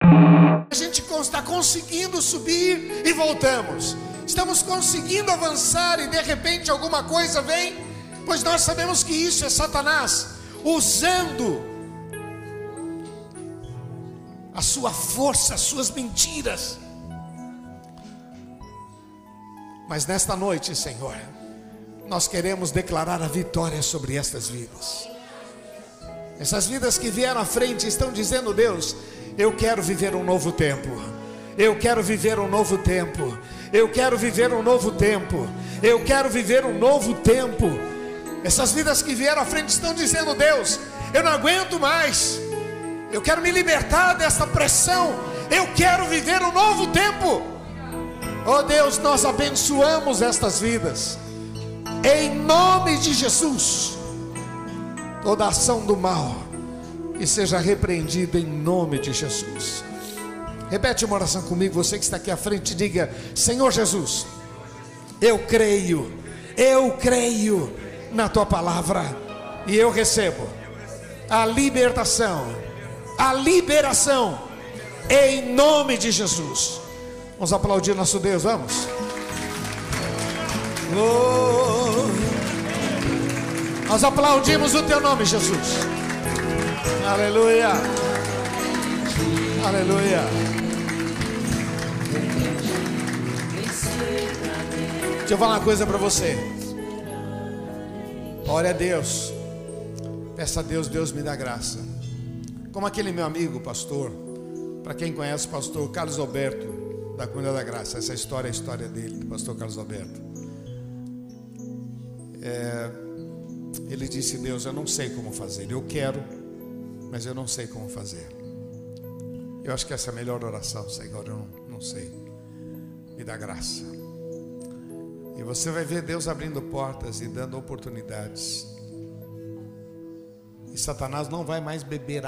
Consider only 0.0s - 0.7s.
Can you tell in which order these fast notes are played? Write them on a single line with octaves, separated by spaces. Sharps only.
F3 E3 D4